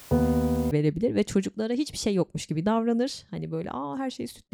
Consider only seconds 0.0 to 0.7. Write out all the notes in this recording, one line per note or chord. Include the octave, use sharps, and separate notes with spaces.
D#2 B3